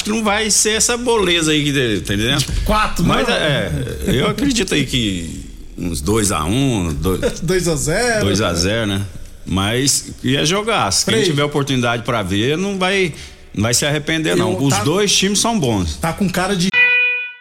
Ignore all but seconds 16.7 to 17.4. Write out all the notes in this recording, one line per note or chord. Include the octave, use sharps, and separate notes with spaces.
B4